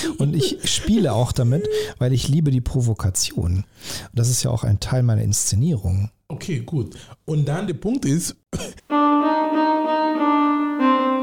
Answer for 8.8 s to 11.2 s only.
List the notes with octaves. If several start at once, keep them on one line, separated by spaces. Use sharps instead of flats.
D4
D#4
D#4
D#4
D4
C4